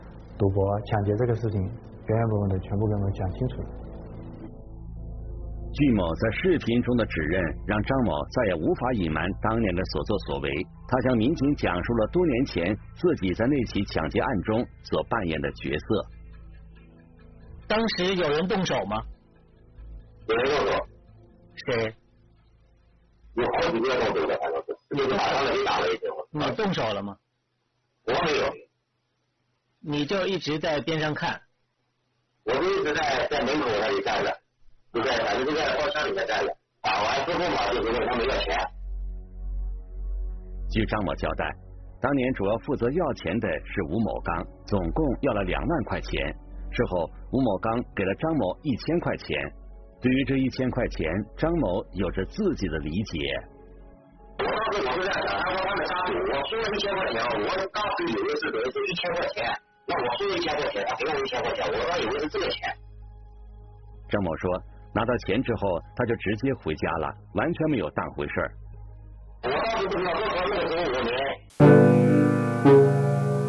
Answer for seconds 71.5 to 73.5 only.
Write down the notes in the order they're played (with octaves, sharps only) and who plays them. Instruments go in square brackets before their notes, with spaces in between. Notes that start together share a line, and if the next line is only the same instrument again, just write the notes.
[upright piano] A#2 G3 B3 [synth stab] D3
[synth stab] C#3